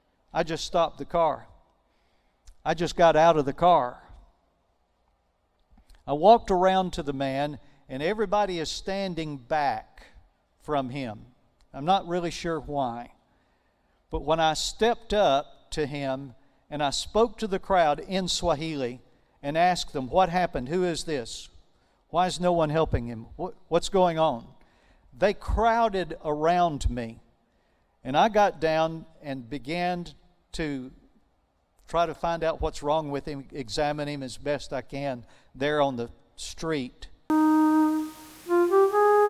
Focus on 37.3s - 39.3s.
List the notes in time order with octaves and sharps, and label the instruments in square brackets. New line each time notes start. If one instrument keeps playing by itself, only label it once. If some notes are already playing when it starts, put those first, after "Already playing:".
Already playing: [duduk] D#4
F4
G4
G#4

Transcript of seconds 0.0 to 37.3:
I just stopped the car. I just got out of the car. I walked around to the man, and everybody is standing back from him. I'm not really sure why. But when I stepped up to him and I spoke to the crowd in Swahili and asked them, What happened? Who is this? Why is no one helping him? what's going on? They crowded around me. And I got down and began to try to find out what's wrong with him, examine him as best I can there on the street